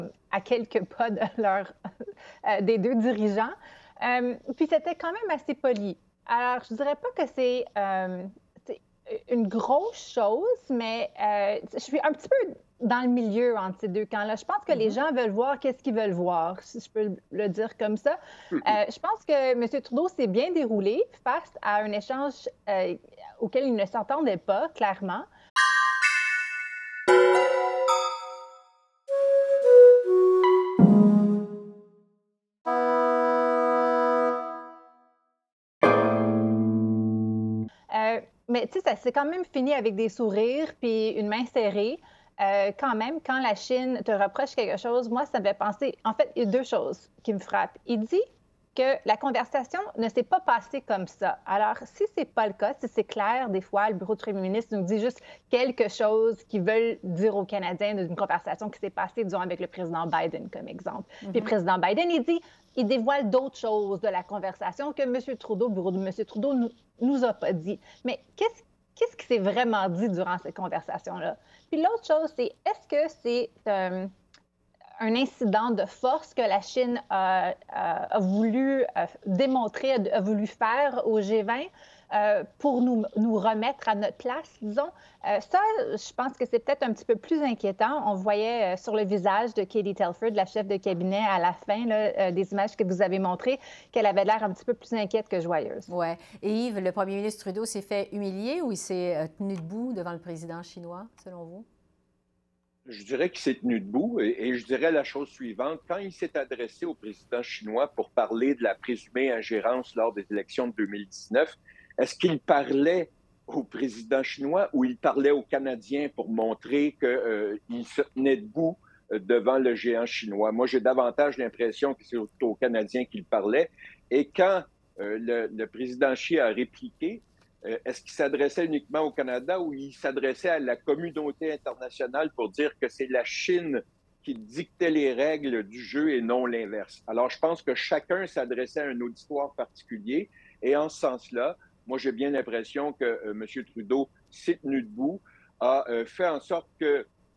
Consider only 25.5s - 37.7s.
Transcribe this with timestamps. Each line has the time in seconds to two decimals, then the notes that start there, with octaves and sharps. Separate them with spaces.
25.56 C6 D6 G6 G#6 A#6
26.02 F#6 A6 A#6 C7 C#7 E7
27.08 F#4 B4 C#5 G#5 B5
27.33 C5 F#5 B5
27.88 A#5 D#6 E6
29.09 C#5
29.63 B4
30.05 F#4
30.44 B5
30.79 F3 G3 G#3 A#3
32.66 B3 E4
35.83 A2 A#3 F#4 G#4 C5 D5